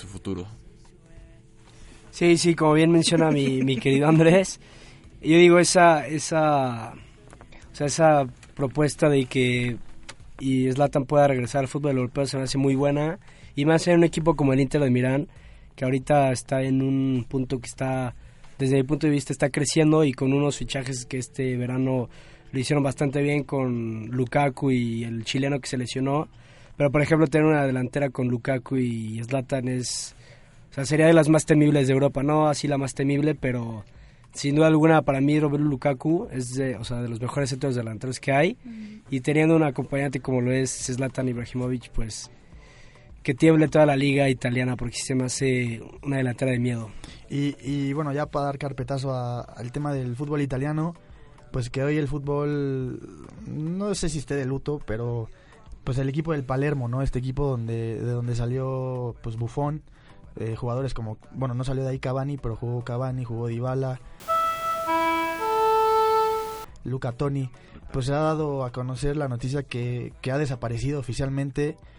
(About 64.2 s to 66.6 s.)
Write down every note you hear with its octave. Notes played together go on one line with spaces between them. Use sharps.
E5
E4
A4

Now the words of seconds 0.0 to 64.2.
su futuro. Sí, sí, como bien menciona mi, mi querido Andrés, yo digo esa, esa, o sea, esa propuesta de que y Zlatan pueda regresar al fútbol europeo se me hace muy buena. Y más en un equipo como el Inter de Milán, que ahorita está en un punto que está, desde mi punto de vista, está creciendo y con unos fichajes que este verano lo hicieron bastante bien con Lukaku y el chileno que se lesionó. Pero por ejemplo tener una delantera con Lukaku y Zlatan es... O sea, sería de las más temibles de Europa. No así la más temible, pero sin duda alguna para mí Roberto Lukaku es de, o sea, de los mejores centros delanteros que hay. Y teniendo un acompañante como lo es Zlatan Ibrahimovic, pues que tiemble toda la liga italiana porque se me hace una delantera de miedo. Y, y bueno, ya para dar carpetazo a- al tema del fútbol italiano, pues que hoy el fútbol, no sé si esté de luto, pero pues el equipo del Palermo, ¿no? Este equipo donde de donde salió pues Buffon, eh, jugadores como, bueno, no salió de ahí Cavani, pero jugó Cavani, jugó Dybala,